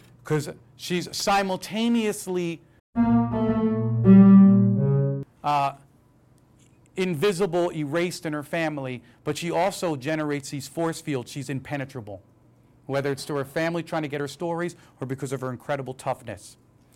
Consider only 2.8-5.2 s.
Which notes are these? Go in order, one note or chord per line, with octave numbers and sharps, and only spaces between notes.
A#2 A#3
A3
A#2
G3
A#2
C#3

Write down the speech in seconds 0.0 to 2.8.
because she's simultaneously